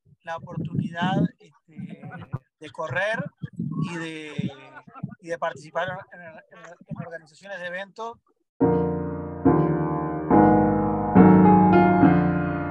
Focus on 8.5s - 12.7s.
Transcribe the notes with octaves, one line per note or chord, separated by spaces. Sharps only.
F2 D3 F3 A#3 A#4
D#2 D3 F3
A#1 G#2 D#3 G#3 B3
G#1 F#2 D#3 F#3 A#3 A4
G#4
F4
F2 D3 F3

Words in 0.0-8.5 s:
la oportunidad este, de correr y de, y de participar en organizaciones de eventos.